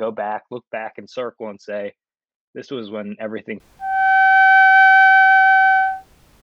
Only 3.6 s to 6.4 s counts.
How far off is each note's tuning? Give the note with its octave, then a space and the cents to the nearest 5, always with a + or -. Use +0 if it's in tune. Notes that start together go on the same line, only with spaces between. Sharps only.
G5 -40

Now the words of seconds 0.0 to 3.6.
go back, look back, and circle and say, this was when everything